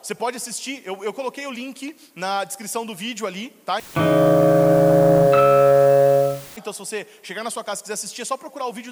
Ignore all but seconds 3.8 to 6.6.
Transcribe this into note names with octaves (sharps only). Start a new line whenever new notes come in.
C#3 E3 D#4
E6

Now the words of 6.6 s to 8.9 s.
Então se você chegar na sua casa e quiser assistir, é só procurar o vídeo